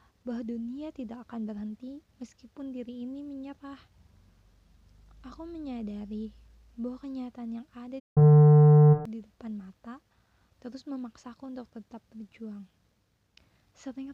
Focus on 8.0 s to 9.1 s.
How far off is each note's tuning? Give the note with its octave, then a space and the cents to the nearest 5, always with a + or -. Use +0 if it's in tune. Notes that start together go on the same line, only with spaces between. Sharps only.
D3 +30